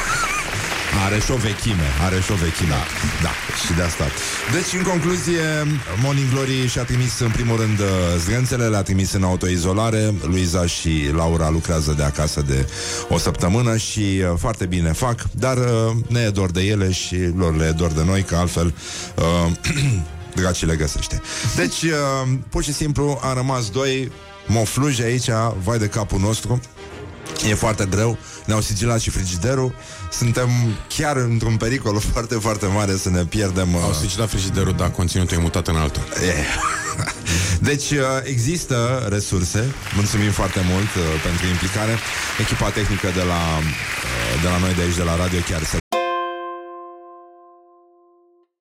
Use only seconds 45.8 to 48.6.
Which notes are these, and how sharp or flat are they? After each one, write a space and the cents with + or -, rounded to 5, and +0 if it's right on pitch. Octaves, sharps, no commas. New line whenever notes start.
F4 +0 C5 +0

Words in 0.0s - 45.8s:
Are și o vechime, are și o vechime. Da. da, și de asta. Deci, în concluzie, Morning Glory și-a trimis în primul rând uh, zgânțele, le-a trimis în autoizolare. Luiza și Laura lucrează de acasă de o săptămână și uh, foarte bine fac, dar uh, ne e dor de ele și lor le e dor de noi, că altfel uh, dracii le găsește. Deci, uh, pur și simplu, am rămas doi mofluji aici, vai de capul nostru. E foarte greu, ne-au sigilat și frigiderul. Suntem chiar într-un pericol foarte, foarte mare să ne pierdem Au sigilat frigiderul, dar conținutul e mutat în altul. Yeah. Deci uh, există resurse. Mulțumim foarte mult uh, pentru implicare. Echipa tehnică de la, uh, de la noi de aici, de la radio Chiar să